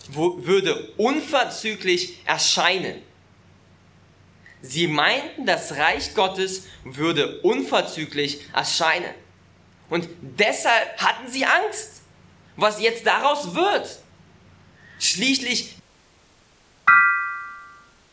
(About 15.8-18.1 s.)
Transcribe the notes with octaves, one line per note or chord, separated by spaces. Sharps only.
D6 E6 F6 G6 B6 D#7